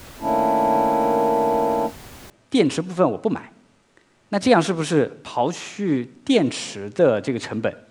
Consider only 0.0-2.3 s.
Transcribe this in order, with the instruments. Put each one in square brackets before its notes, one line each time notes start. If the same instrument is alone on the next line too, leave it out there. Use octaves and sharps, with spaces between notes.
[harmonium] D#3 A3 A#3 C#4 D4 E4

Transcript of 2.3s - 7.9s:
电池部分我不买。那这样是不是刨去电池的这个成本